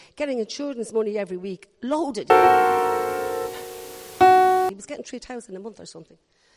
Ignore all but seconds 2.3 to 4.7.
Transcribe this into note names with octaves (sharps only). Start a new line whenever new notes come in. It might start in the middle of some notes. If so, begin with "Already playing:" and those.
Already playing: F#4 A4 A#4 C5
F#4
F#4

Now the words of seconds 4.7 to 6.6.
He was getting 3,000 a month or something.